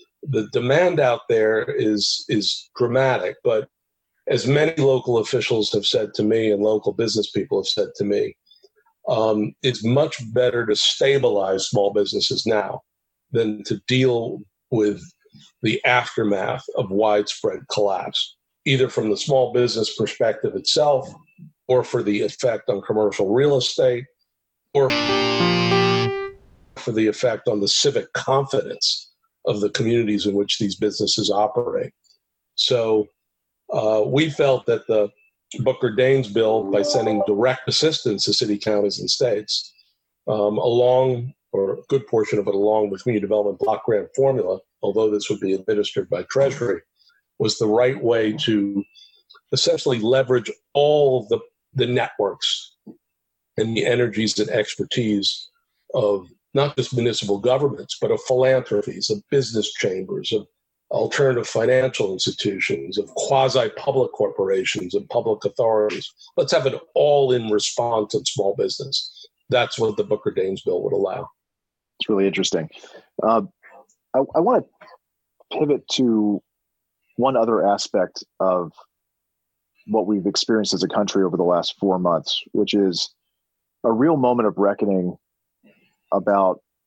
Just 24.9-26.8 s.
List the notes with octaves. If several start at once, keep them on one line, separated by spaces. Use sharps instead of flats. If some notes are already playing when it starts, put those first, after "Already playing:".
Already playing: A#2 D4
G4
F3
G4